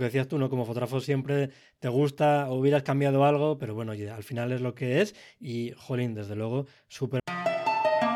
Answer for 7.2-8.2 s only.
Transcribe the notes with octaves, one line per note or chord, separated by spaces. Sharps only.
F3
E5
A5
D#5
A#3